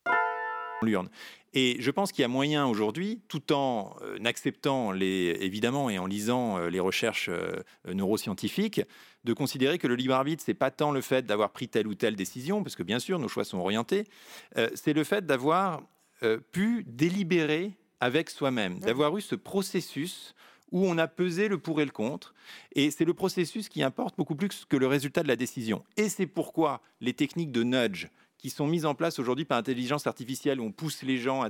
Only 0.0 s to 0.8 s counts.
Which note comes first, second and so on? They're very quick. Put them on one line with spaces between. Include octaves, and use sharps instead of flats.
F5 B4 A4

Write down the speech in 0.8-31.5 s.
l'urne. Et je pense qu'il y a moyen aujourd'hui, tout en euh, acceptant les, évidemment et en lisant euh, les recherches euh, neuroscientifiques, de considérer que le libre arbitre, c'est pas tant le fait d'avoir pris telle ou telle décision, parce que bien sûr nos choix sont orientés, c'est le fait d'avoir pu délibérer avec soi-même, d'avoir eu ce processus où on a pesé le pour et le contre. Et c'est le processus qui importe beaucoup plus que le résultat de la décision. Et c'est pourquoi les techniques de nudge, qui sont mises en place aujourd'hui par intelligence artificielle, où on pousse les gens à